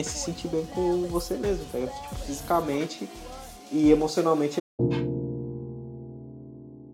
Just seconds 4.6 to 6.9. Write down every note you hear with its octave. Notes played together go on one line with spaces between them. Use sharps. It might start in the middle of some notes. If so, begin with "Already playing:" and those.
D2 C3 F3 A#3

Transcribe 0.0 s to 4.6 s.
se sentir bem com você mesmo, tá? Tipo, fisicamente e emocionalmente